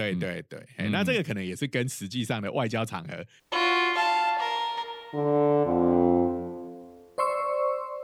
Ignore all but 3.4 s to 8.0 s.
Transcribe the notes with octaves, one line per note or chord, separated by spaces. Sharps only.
F4 F#4
F5 A5
A#4
D3
F2
C5 D5 C6 C#6 E6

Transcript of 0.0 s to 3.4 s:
对对对，那这个可能也是跟实际上的外交场合